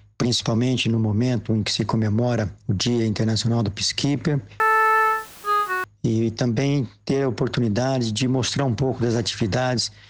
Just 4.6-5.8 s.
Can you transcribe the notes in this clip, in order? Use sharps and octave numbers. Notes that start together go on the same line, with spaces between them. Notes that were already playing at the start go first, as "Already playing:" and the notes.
Already playing: A4
G#4
F#4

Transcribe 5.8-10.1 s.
e também ter a oportunidade de mostrar um pouco das atividades